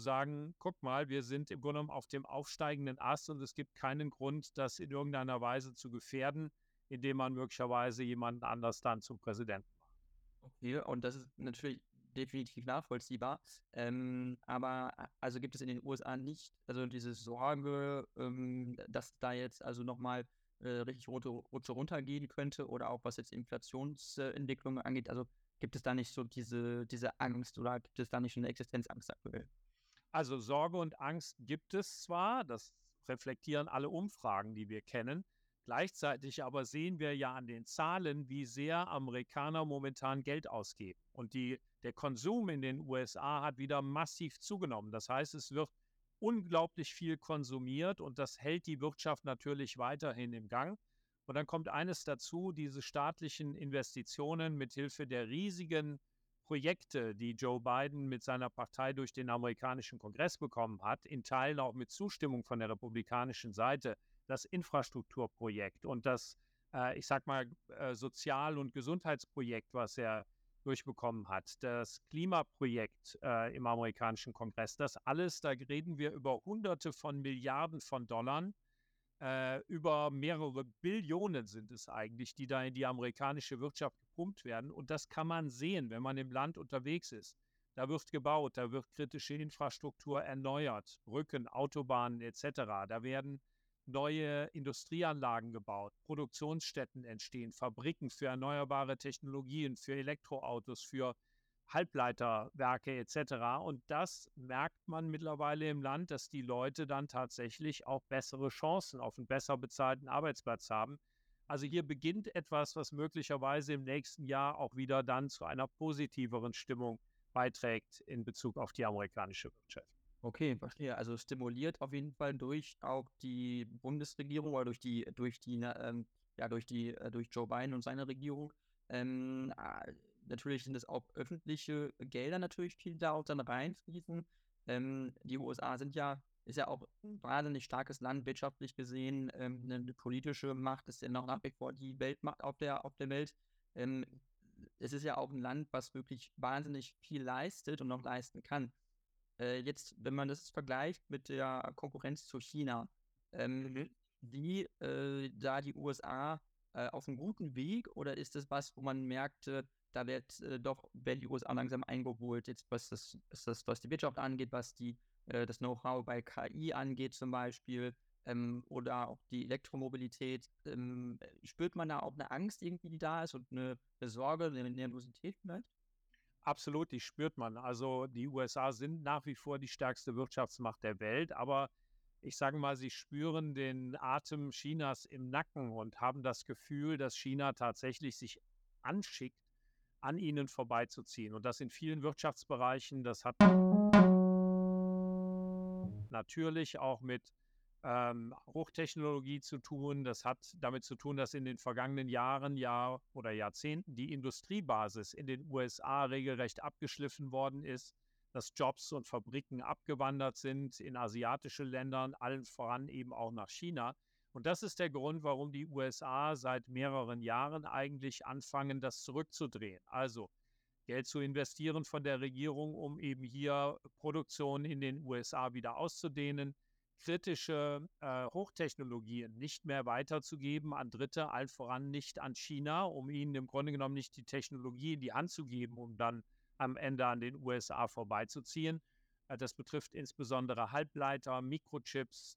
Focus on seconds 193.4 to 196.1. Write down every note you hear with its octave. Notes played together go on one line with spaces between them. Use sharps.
G#3
F#3
G#3
G#3
F#3
G#2